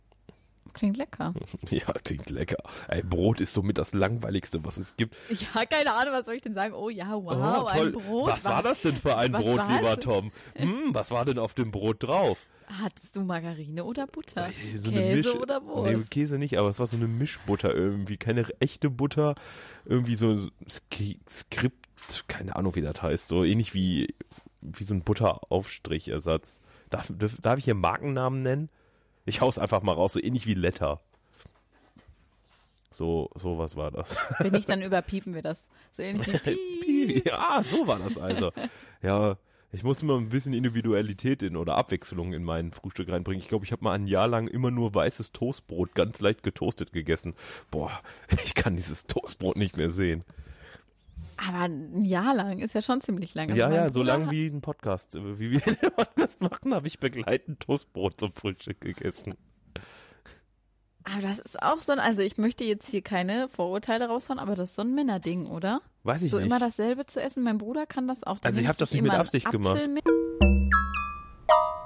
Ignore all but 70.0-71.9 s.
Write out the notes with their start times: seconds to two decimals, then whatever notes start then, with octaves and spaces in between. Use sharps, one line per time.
70.06 E4 A#4
70.41 C#2 G3 E7
70.72 C#6 E6 G#6
70.94 D6 D#7
71.49 D#5 F5 A#5 B5 D6 D#6